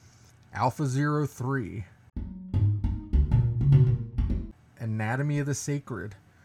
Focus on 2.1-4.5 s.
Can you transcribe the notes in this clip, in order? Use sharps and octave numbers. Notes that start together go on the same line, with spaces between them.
F#3
G#2
D#4
D2
A#2
C#3
B2
A#2
C#4
E4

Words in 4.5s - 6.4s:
Anatomy of the Sacred,